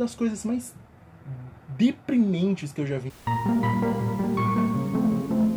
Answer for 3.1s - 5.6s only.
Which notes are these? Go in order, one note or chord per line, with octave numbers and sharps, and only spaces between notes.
A#2 A#5
G3 A#3
A#2 B5
G3 A#3
A#2
G3 A#3
A#2 C#6
G3 A#3
C#3
F3 A3 C4
C#3
F3 A3 C4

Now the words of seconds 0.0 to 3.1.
das coisas mais deprimentes que eu já vi